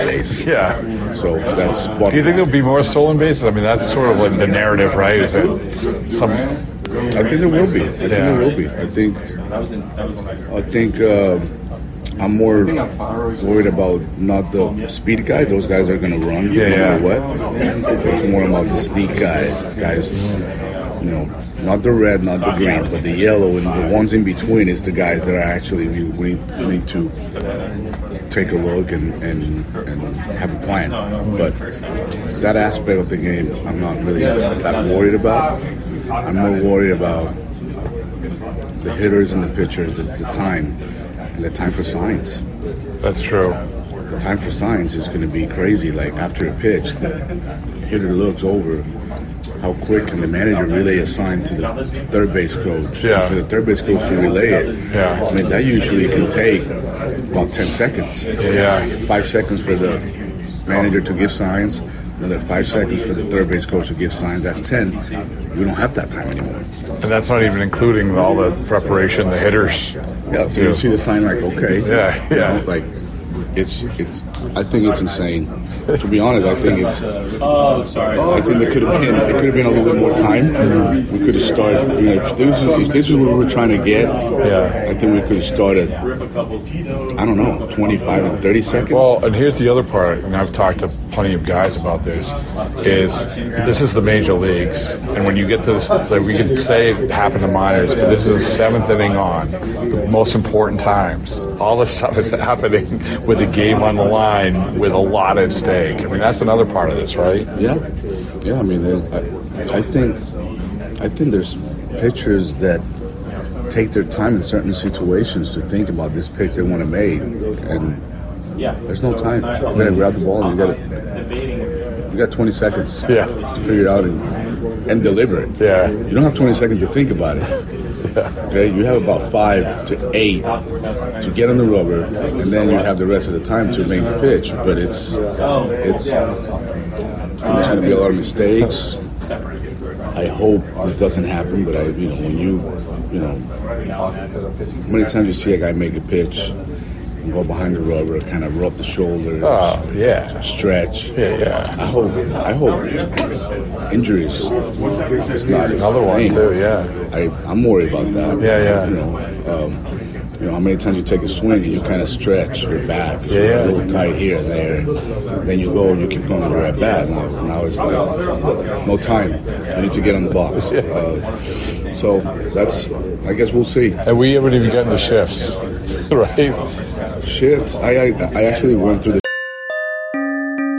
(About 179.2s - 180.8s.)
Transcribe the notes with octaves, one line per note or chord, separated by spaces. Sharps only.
C5 A6
D#5
C#4
C#4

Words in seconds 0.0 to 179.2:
a base. Yeah. So that's. Do you think there'll be more stolen bases? I mean, that's sort of like the narrative, right? Is that some? I think there will be. I think there will be. I think. I think. Uh, I'm more worried about not the speed guys. Those guys are going to run Yeah, no matter yeah. what. It's more about the sneak guys, the guys you know, not the red, not the green, but the yellow, and the ones in between is the guys that are actually we, we need, to take a look and, and and have a plan. But that aspect of the game, I'm not really that worried about. I'm more worried about the hitters and the pitchers, the, the time, and the time for signs. That's true. The time for signs is going to be crazy. Like after a pitch, the hitter looks over. How quick can the manager relay a sign to the third base coach? Yeah. For the third base coach to relay it. Yeah. I mean, that usually can take about 10 seconds. Yeah. Five seconds for the manager to give signs, another five seconds for the third base coach to give signs. That's 10. We don't have that time anymore. And that's not even including all the preparation the hitters. Yeah, so you see the sign like okay, Yeah, you yeah. know, like it's it's. I think it's insane. To be honest, I think it's. Oh, sorry. I think there could have been it could have been a little bit more time. We could have started. You know, if this is if this is what we were trying to get, Yeah. I think we could have started. I don't know, twenty five and thirty seconds. Well, and here's the other part, and I've talked to plenty of guys about this, is this is the major leagues. And when you get to this, like we could say it happened to minors, but this is the seventh inning on, the most important times. All this stuff is happening with the game on the line with a lot at stake. I mean, that's another part of this, right? Yeah, yeah. I mean, I, I think, I think there's pitchers that take their time in certain situations to think about this pitch they want to make, and yeah. there's no time. You gotta grab the ball and you gotta. You got 20 seconds. Yeah. To figure it out and, and deliver it. Yeah. You don't have 20 seconds to think about it. Okay, you have about five to eight to get on the rubber, and then you have the rest of the time to make the pitch. But it's it's there's going to be a lot of mistakes. I hope it doesn't happen, but I, you know, when you, you know, many times you see a guy make a pitch go behind the rubber, kind of rub the shoulders, Oh, yeah. stretch. Yeah, yeah. I hope, I hope injuries is not Another one, too, yeah. I, I'm worried about that. Yeah, yeah. You know, um, you know, how many times you take a swing and you kind of stretch your back, Yeah, yeah. a little tight here and there. Then you go and you keep going the at bat. Now, now it's like no time. I need to get on the box. Uh, so that's, I guess we'll see. And we haven't even gotten to shifts, right? Shifts. I, I I actually went through the